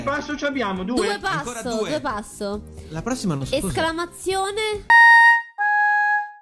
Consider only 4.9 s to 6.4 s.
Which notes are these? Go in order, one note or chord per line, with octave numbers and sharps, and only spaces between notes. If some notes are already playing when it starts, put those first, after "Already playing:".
Already playing: A#5
G#5